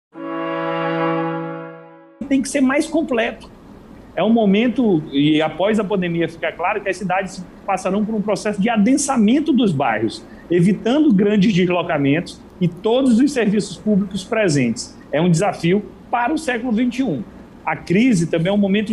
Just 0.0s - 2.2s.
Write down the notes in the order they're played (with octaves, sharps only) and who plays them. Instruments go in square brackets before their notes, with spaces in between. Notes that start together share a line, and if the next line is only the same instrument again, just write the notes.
[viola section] E3 C#4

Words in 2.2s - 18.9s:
tem que ser mais completo é um momento, e após a pandemia ficar claro, que as cidades passarão por um processo de adensamento dos bairros, evitando grandes deslocamentos e todos os serviços públicos presentes. É um desafio para o século XXI. A crise também é um momento